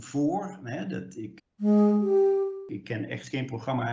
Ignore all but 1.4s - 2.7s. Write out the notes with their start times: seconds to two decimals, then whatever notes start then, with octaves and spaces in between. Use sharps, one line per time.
1.60 G#3
2.02 G4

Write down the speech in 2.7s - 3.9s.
ik ken echt geen programma